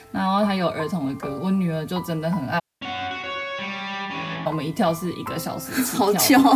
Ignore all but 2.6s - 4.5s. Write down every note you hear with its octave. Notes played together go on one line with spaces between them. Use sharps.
C#4 F#5
F#4
C#5
G3
E3 C#4